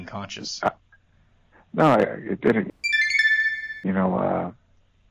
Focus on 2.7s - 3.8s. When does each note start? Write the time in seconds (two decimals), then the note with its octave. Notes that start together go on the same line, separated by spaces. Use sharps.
2.84 D7
2.93 A6
3.01 C7
3.10 C#7
3.19 A6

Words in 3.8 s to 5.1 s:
You know, uh,